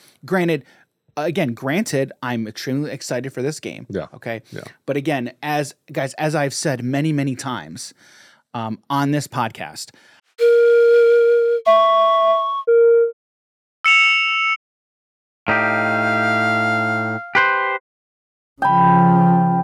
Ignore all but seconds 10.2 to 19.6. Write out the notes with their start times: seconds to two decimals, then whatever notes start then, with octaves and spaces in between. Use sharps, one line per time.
10.40 A#4
11.66 E5 C#6
12.67 A#4
13.84 E6 C#7 E7 F7
15.48 A2 D#4 G4 F5
17.35 G4 B4 C5
18.62 C#3 F3 G5 B5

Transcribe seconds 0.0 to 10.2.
Granted, again, granted, I'm extremely excited for this game. Yeah. Okay. Yeah. But again, as guys, as I've said many, many times um, on this podcast,